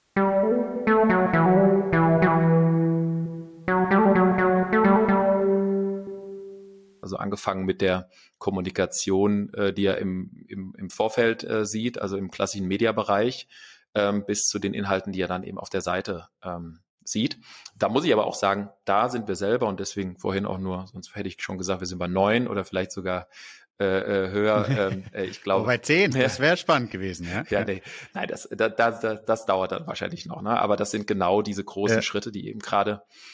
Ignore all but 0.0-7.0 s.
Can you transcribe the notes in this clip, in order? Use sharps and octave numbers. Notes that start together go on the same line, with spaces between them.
G3
A3
B3
A3
F#3
E3
F#3
G3
E3
F#3
E3
F#3
G3
A3
G3
F#3
F#3
A3
G3
A3
G3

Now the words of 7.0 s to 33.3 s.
Also angefangen mit der Kommunikation, äh, die er im, im, im Vorfeld äh, sieht, also im klassischen Mediabereich, ähm, bis zu den Inhalten, die er dann eben auf der Seite ähm, sieht. Da muss ich aber auch sagen, da sind wir selber und deswegen vorhin auch nur, sonst hätte ich schon gesagt, wir sind bei neun oder vielleicht sogar äh, äh höher. Ähm, äh, ich glaube. bei zehn, das wäre spannend gewesen, ja. Ja, nee. Nein, das, das, das, das dauert dann wahrscheinlich noch, ne? Aber das sind genau diese großen ja. Schritte, die eben gerade